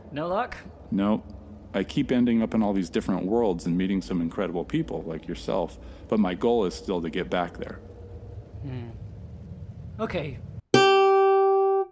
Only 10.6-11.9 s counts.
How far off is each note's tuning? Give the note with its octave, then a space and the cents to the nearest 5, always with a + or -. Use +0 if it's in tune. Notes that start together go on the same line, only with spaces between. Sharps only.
G4 -15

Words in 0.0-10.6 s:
No luck? No. I keep ending up in all these different worlds and meeting some incredible people, like yourself, but my goal is still to get back there. Hmm. Okay,